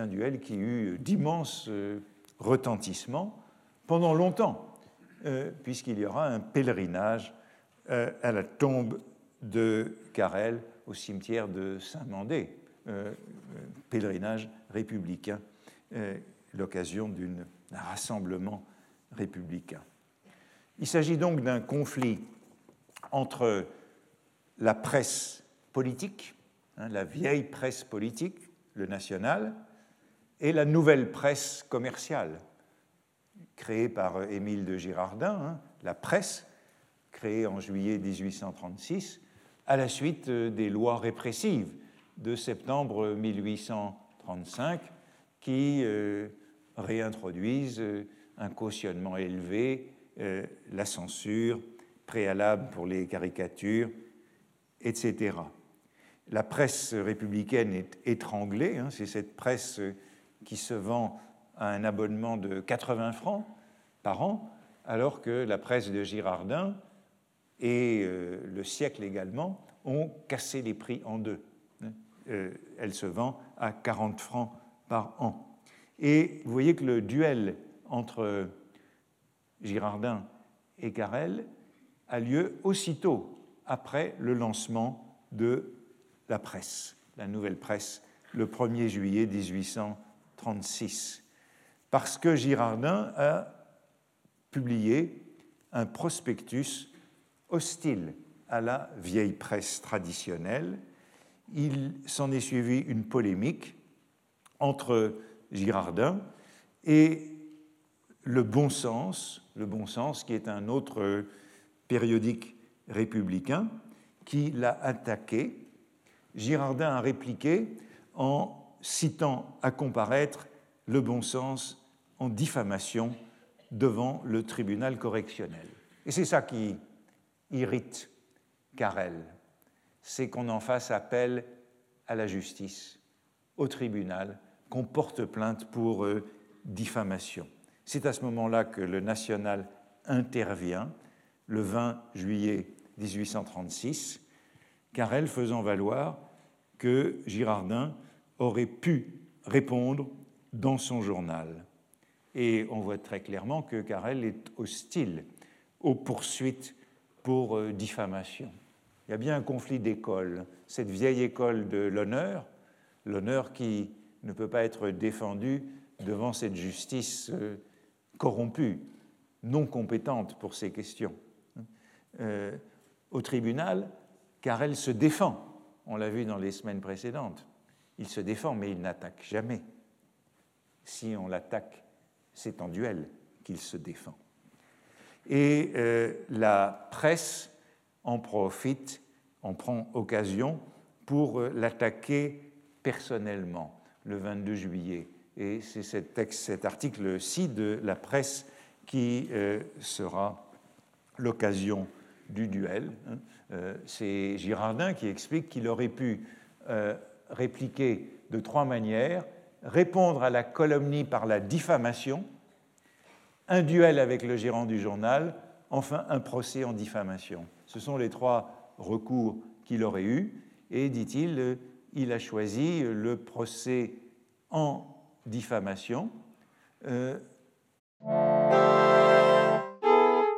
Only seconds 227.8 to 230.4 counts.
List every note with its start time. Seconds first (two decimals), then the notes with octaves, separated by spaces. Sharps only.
228.03 D3 F3 A3
228.51 G3 G4 C5 E5
229.84 B3 E4 G#4 A4